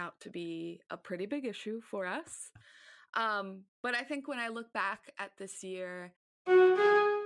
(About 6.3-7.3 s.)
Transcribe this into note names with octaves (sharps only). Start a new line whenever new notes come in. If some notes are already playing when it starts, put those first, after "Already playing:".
F#4
G#4